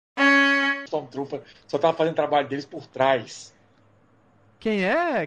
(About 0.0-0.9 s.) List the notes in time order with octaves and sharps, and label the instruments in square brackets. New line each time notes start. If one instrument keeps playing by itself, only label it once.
[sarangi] C#4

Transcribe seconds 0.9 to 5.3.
Stormtroopers, só tava fazendo trabalho deles por trás. Quem é?